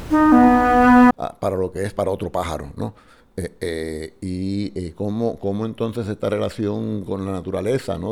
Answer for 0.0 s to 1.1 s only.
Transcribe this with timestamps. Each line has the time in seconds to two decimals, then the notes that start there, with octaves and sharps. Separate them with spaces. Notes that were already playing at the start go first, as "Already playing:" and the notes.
0.11 D#4
0.32 B3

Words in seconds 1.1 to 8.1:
para lo que es para otro pájaro, ¿no? Eh, eh, y eh, cómo, cómo, entonces esta relación con la naturaleza ¿no?